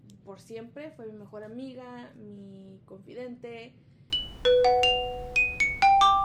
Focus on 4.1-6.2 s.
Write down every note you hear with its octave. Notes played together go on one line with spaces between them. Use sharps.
F#7
B4
F#5
F7
D#7
C#7
G5
D6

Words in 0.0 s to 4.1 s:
por siempre. Fue mi mejor amiga, mi confidente,